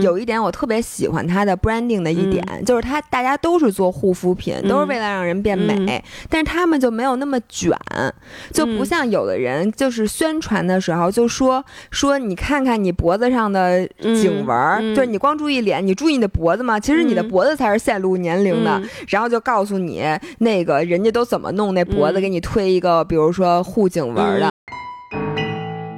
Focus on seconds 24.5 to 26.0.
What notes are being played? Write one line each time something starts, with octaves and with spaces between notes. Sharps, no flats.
B5 C7
G#1 G#2 D3 D#7
A2 E3 B6 D#7 F7 F#7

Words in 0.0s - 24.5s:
有一点我特别喜欢它的 branding 的一点，就是它大家都是做护肤品，嗯。都是为了让人变美，但是他们就没有那么卷，就不嗯像有的人就是宣传的时候就说说你看看你脖子上的颈纹就是你光注意脸，你注意你的脖子吗？其实你的嗯。脖子才是显露年龄的。嗯。然后就告诉你那个人家都怎么弄那脖子，嗯。给你推一个，比如说护颈纹儿的。